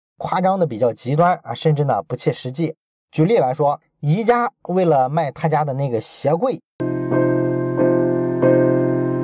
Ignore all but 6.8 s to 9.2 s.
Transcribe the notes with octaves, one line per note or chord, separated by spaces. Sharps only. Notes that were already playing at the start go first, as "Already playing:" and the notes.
Already playing: C3 F3 D#4 C5
C3 F3 D#4 C5
C3 F3 D#4 C5
C3 F3 D#4 C5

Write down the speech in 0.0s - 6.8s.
夸张的比较极端啊，甚至呢不切实际。举例来说，宜家为了卖他家的那个鞋柜，